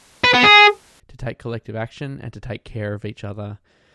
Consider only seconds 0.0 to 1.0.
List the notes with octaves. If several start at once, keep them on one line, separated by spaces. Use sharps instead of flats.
B4
B3
G#4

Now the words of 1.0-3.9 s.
to take collective action and to take care of each other.